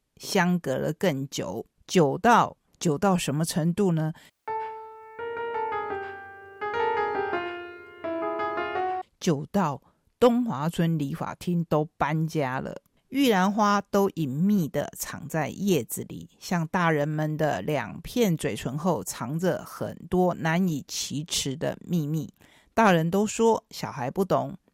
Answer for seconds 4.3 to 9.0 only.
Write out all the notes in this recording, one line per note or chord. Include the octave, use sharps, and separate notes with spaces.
A4
A#4
A#4
A4
G#4
G4
G#4
A#4
A4
G#4
G4
F4
E4
G#4
G#4
F4
F#4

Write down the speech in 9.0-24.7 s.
久到东华村理发厅都搬家了。玉兰花都隐秘的藏在叶子里，像大人们的两片嘴唇后藏着很多难以启齿的秘密。大人都说小孩不懂，